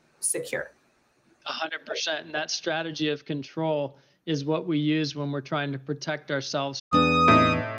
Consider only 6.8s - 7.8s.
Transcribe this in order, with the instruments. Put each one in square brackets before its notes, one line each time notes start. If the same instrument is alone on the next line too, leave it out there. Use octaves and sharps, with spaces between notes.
[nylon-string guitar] E2 D4 [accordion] D#6
[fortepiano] A2 C3 D#4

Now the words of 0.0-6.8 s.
secure. A hundred percent. And that strategy of control is what we use when we're trying to protect ourselves